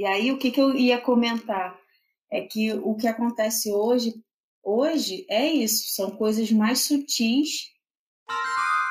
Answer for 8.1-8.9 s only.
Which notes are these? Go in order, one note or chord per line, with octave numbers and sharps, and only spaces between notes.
A#4 A5 C6 E6 F6
C6 G6 C7
D6 D#6 F#6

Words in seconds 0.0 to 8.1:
e aí o que, que eu ia comentar? É que o que acontece hoje, hoje é isso, são coisas mais sutis